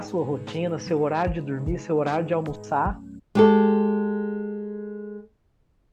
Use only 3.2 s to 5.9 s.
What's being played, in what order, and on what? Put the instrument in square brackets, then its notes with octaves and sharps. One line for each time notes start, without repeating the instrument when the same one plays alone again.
[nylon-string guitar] G#3 G4 A4